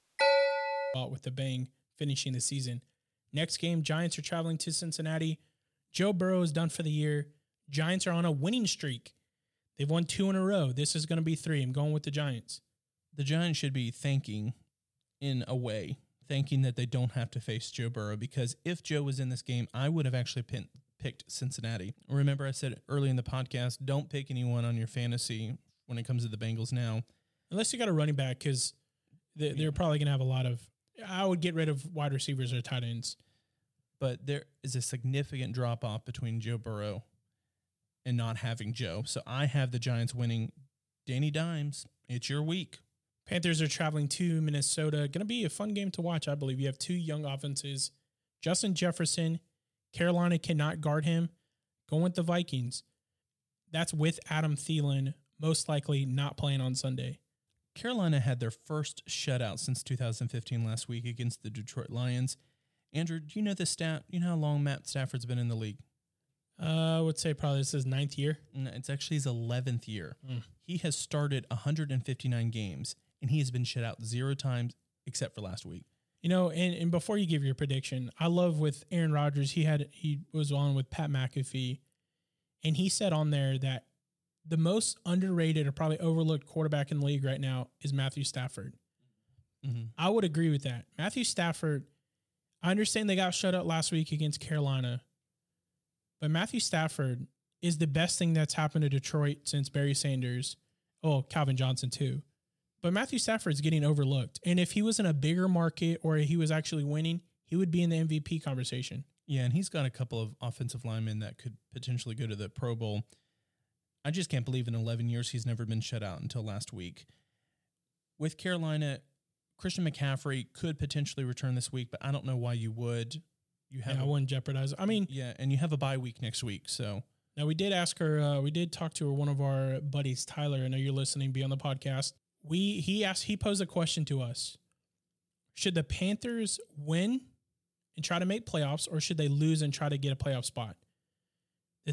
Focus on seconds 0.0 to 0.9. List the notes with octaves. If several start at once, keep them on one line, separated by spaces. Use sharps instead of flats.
C#5 A5 B6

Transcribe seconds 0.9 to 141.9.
out with a bang finishing the season. Next game, Giants are traveling to Cincinnati. Joe Burrow is done for the year. Giants are on a winning streak. They've won two in a row. This is going to be three. I'm going with the Giants. The Giants should be thanking, in a way, thanking that they don't have to face Joe Burrow because if Joe was in this game, I would have actually pin- picked Cincinnati. Remember, I said early in the podcast, don't pick anyone on your fantasy when it comes to the Bengals now. Unless you got a running back, because they, they're probably going to have a lot of. I would get rid of wide receivers or tight ends. But there is a significant drop off between Joe Burrow and not having Joe. So I have the Giants winning. Danny Dimes, it's your week. Panthers are traveling to Minnesota. Going to be a fun game to watch, I believe. You have two young offenses. Justin Jefferson, Carolina cannot guard him. Going with the Vikings. That's with Adam Thielen, most likely not playing on Sunday. Carolina had their first shutout since 2015 last week against the Detroit Lions. Andrew, do you know the stat? You know how long Matt Stafford's been in the league? Uh, I would say probably this is ninth year. No, It's actually his 11th year. He has started 159 games and he has been shut out zero times except for last week. You know, and, and before you give your prediction, I love with Aaron Rodgers, he had he was on with Pat McAfee, and he said on there that the most underrated or probably overlooked quarterback in the league right now is Matthew Stafford. Mm-hmm. I would agree with that. Matthew Stafford, I understand they got shut out last week against Carolina, but Matthew Stafford is the best thing that's happened to Detroit since Barry Sanders. Oh, Calvin Johnson too. But Matthew Stafford's getting overlooked. And if he was in a bigger market or he was actually winning, he would be in the MVP conversation. Yeah, and he's got a couple of offensive linemen that could potentially go to the Pro Bowl. I just can't believe in 11 years he's never been shut out until last week. With Carolina, Christian McCaffrey could potentially return this week, but I don't know why you would. You have Yeah, I wouldn't jeopardize. I mean, yeah, and you have a bye week next week, so now we did ask her. Uh, we did talk to her, one of our buddies, Tyler. I know you're listening. Be on the podcast. We he asked. He posed a question to us: Should the Panthers win and try to make playoffs, or should they lose and try to get a playoff spot? The